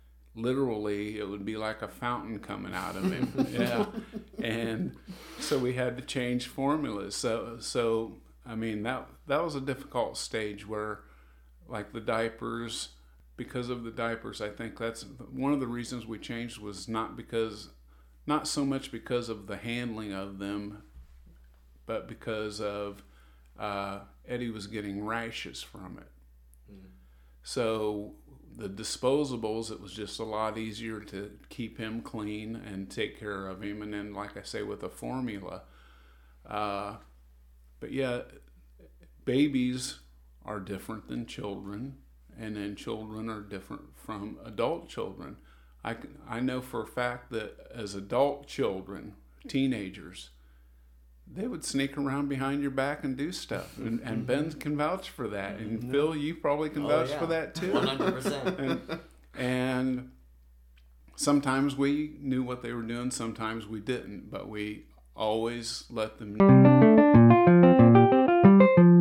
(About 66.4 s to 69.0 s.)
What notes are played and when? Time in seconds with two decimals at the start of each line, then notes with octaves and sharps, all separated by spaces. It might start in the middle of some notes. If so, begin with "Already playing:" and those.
Already playing: G3
66.49 C3
66.65 D4
66.82 A3
66.98 D4
67.15 A#2
67.30 F4
67.47 F3
67.63 C4
67.79 A#2
67.95 G4
68.12 C4
68.28 F4
68.45 G3
68.60 C5
68.77 F3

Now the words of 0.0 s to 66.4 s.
literally it would be like a fountain coming out of him. Yeah. And so we had to change formulas. So so i mean that that was a difficult stage where like the diapers because of the diapers i think that's one of the reasons we changed was not because not so much because of the handling of them but because of uh, eddie was getting rashes from it. So the disposables, it was just a lot easier to keep him clean and take care of him. And then, like I say, with a formula. Uh, but yeah, babies are different than children, and then children are different from adult children. I, I know for a fact that as adult children, teenagers, they would sneak around behind your back and do stuff. And, and Ben can vouch for that. And Phil, you probably can Oh, vouch yeah. for that too. 100%. and, and sometimes we knew what they were doing, sometimes we didn't, but we always let them